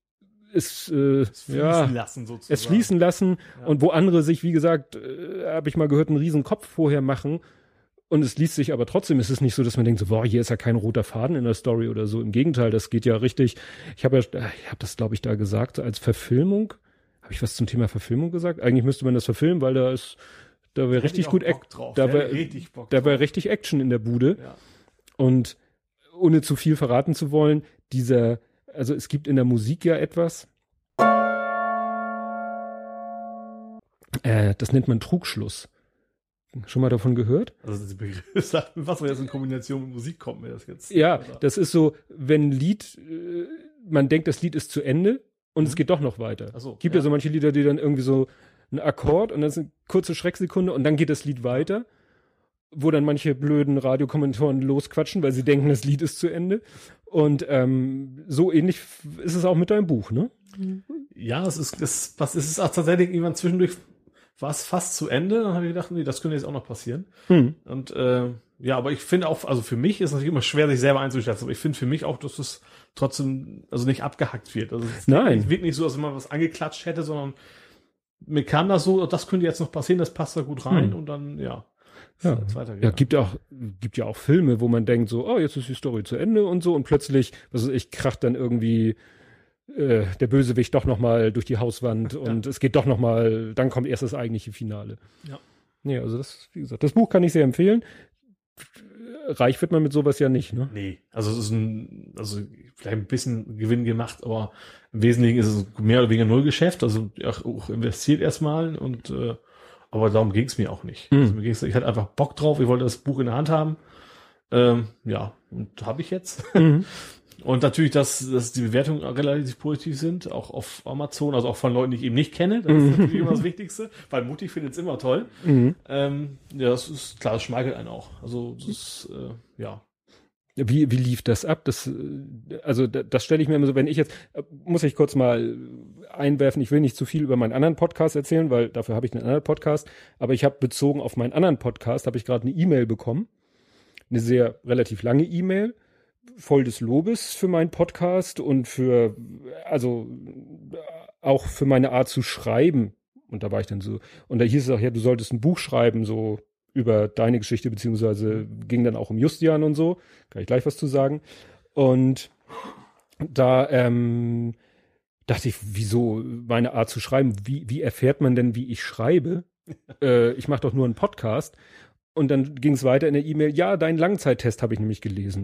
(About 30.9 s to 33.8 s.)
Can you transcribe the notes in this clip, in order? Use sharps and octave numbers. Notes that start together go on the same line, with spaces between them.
A3 C#5 D5 F5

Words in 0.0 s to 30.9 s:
es, äh, es fließen ja, lassen sozusagen. Es fließen lassen ja. und wo andere sich, wie gesagt, äh, habe ich mal gehört, einen riesen Kopf vorher machen und es liest sich aber trotzdem, ist es nicht so, dass man denkt, so, boah, hier ist ja kein roter Faden in der Story oder so. Im Gegenteil, das geht ja richtig. Ich habe ja, ich habe das, glaube ich, da gesagt, als Verfilmung. Habe ich was zum Thema Verfilmung gesagt? Eigentlich müsste man das verfilmen, weil da ist, da wäre richtig gut, drauf. da wäre da wäre richtig Action in der Bude. Ja. Und ohne zu viel verraten zu wollen, dieser, also es gibt in der Musik ja etwas,